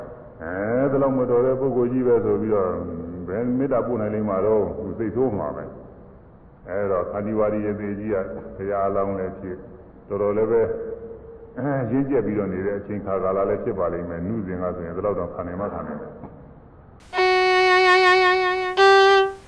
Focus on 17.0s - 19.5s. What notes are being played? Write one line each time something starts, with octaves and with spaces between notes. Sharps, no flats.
F#4
G4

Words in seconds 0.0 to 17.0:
အဲဒီလောက်မတော်တဲ့ပုဂ္ဂိုလ်ကြီးပဲဆိုပြီးတော့ဘယ်မေတ္တာပို့နိုင်လိမ့်မှာတော့သူစိတ်ဆိုးမှာပဲအဲဒါခန္ဒီဝါဒီရဲ့သေးကြီးကဘုရားအလောင်းလည်းဖြစ်တော်တော်လည်းပဲအဲရင်းကျက်ပြီးတော့နေတဲ့အချိန်ခါကာလလည်းဖြစ်ပါလိမ့်မယ်နှုစဉ်ကဆိုရင်ဒီလောက်တော့ခံနိုင်မှခံနိုင်တယ်